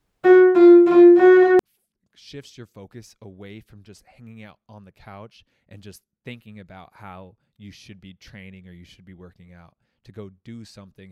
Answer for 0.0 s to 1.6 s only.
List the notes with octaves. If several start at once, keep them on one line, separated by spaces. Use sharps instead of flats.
F#4
F4
F4
F#4